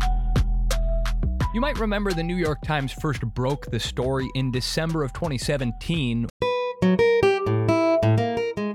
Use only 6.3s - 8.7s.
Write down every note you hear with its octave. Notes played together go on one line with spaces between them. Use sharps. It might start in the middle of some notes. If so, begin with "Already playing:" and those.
B4
F#3
A#4
G4
A2
E4
A2
A#3
A#4
G#3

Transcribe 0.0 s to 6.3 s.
You might remember the New York Times first broke the story in December of 2017